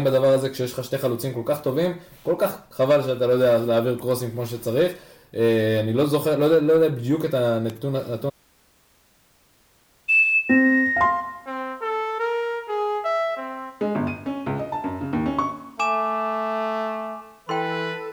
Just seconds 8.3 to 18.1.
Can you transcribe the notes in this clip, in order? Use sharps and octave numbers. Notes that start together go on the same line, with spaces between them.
E7
C4 A#6
F5 C6
C4
A4
A#4
G#4
E5
C4
G#3
G1
D#7
C#4
C#2
D#5
A5
F#2
C#3
D#2
C#4
C#6
A3 G#5 D6 E7
E3 A4 B4 G5 C6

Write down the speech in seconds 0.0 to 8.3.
בדבר הזה כשיש לך שתי חלוצים כל כך טובים, כל כך חבל שאתה לא יודע להעביר קרוסים כמו שצריך. אה, אני לא זוכר, לא יודע, לא יודע בדיוק את הנתון, הנתון